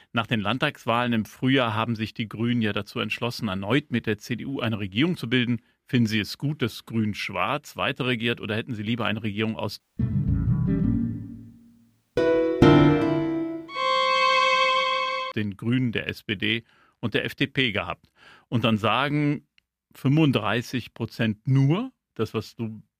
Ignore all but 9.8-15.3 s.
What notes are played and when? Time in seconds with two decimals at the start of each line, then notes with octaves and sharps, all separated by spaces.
9.99 G2 B2 A3
10.12 B2 D3 G3
10.27 A1 E2 A2 C#3
10.47 B2 D#3 F3 G3
10.66 G1 E3 G3 C#4
10.84 A2 A#3 C#4 D4
12.17 E4 F#4 B4
12.62 D3 C4 D4 E4 F4 A#4
13.01 E4
13.73 C5 C#6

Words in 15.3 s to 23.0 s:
den Grünen, der SPD und der FDP gehabt? Und dann sagen 35 Prozent nur, das, was du